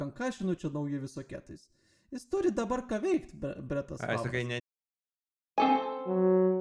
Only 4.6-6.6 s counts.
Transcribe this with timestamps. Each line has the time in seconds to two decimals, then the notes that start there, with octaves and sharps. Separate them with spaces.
5.58 C4 A4 G#5
6.07 F#3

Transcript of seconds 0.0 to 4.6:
kankašinų, čia nauji visokie. Tais. Jis turi dabar ką veikti, Bretas. Aš sakai, ne,